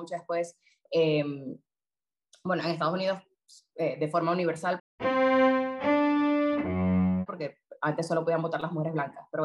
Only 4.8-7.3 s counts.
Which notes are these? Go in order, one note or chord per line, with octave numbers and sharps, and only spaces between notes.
C4
D4
F#2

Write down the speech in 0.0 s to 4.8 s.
mucho después, em, bueno, en Estados Unidos eh, de forma universal